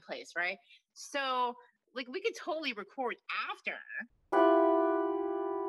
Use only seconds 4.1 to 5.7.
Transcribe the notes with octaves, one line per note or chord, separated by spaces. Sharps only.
E4 F4 G4 F#5